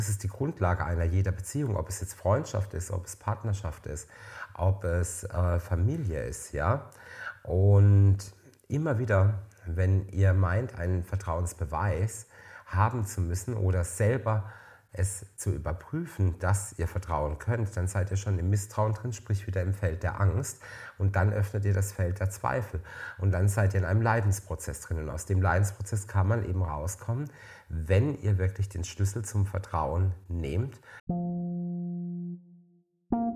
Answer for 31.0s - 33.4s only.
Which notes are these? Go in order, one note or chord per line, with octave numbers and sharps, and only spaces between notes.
F3
A#3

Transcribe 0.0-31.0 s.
das ist die Grundlage einer jeder Beziehung, ob es jetzt Freundschaft ist, ob es Partnerschaft ist, ob es äh, Familie ist, ja. Und immer wieder, wenn ihr meint, einen Vertrauensbeweis haben zu müssen oder selber es zu überprüfen, dass ihr vertrauen könnt, dann seid ihr schon im Misstrauen drin, sprich wieder im Feld der Angst. Und dann öffnet ihr das Feld der Zweifel. Und dann seid ihr in einem Leidensprozess drin. Und aus dem Leidensprozess kann man eben rauskommen, wenn ihr wirklich den Schlüssel zum Vertrauen nehmt